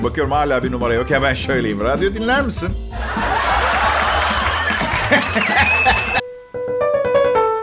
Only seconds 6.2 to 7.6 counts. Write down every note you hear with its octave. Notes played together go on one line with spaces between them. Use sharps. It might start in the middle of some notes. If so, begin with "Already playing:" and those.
Already playing: B4
B4
B4
D5
C#5
B4
C#5
B4
A4